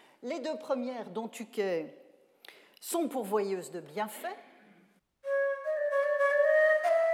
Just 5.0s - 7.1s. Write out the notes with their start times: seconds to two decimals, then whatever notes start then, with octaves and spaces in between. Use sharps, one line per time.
5.25 C#5
5.65 D#5
5.77 D5
5.90 C#5
6.04 D5
6.18 C#5
6.31 D5
6.44 D#5
6.84 F5
6.88 E5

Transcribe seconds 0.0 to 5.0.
Les deux premières, dont Tuquet, sont pourvoyeuses de bienfaits,